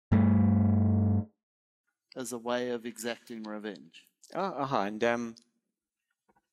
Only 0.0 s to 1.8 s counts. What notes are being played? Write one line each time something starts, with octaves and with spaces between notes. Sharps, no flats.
G2 G3 A3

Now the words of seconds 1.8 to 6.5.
as a way of exacting revenge. Uh huh. And um,